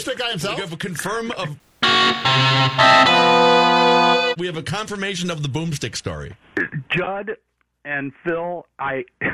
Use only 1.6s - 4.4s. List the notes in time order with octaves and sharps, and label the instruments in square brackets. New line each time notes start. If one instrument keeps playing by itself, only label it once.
[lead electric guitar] A#3 F#4
C3
[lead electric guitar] C#2 C4 [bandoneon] D#5 E5 A5
[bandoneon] F3 B3 [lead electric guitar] B4